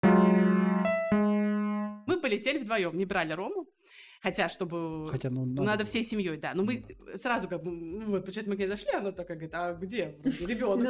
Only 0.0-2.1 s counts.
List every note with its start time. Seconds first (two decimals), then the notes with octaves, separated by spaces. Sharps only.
0.03 F#3 G#3 F4
0.85 E5
1.12 G#3